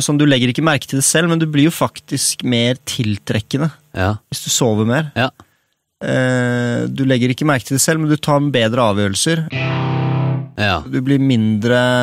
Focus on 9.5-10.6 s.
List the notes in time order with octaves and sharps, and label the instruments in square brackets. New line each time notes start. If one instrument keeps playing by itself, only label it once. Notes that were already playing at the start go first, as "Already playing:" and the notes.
[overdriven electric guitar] C3 E3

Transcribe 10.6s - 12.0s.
Ja. Du blir mindre